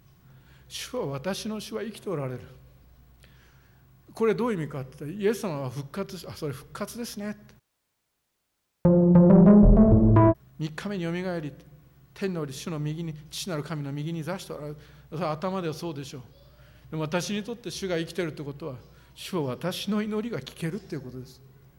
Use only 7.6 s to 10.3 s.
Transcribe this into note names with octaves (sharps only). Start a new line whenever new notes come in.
F3
F3
G3
G#3
E1
A3
A2
E4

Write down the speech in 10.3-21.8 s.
3日目によみがえり 天の主の右に父なる神の右に座しておられる。頭ではそうでしょう。でも私にとって主が生きてるってことは主は私の祈りが聞けるっていうことです。